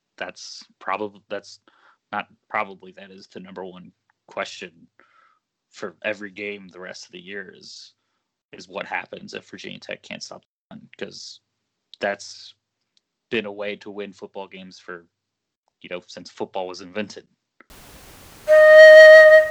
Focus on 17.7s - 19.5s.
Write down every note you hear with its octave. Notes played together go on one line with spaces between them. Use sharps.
D#5